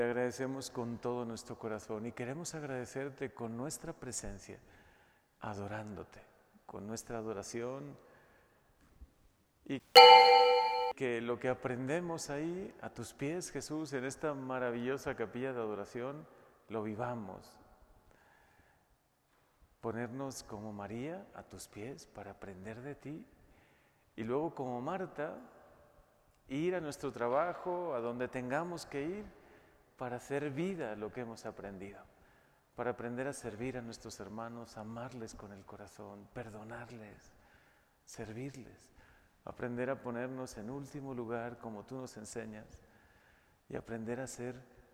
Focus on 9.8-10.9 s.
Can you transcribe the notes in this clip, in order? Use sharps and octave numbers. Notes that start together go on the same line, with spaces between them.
B4 G5 A5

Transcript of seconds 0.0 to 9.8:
agradecemos con todo nuestro corazón y queremos agradecerte con nuestra presencia, adorándote, con nuestra adoración y